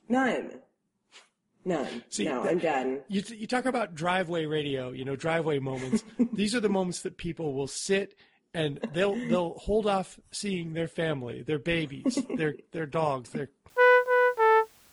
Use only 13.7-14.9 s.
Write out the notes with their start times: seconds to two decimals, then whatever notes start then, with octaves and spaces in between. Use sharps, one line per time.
13.78 B4
14.08 B4
14.39 A4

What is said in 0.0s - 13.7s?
none, none. See, no, that- I'm done. You, you talk about driveway radio, you know, driveway moments. These are the moments that people will sit and they'll they'll hold off seeing their family, their babies, their their dogs, their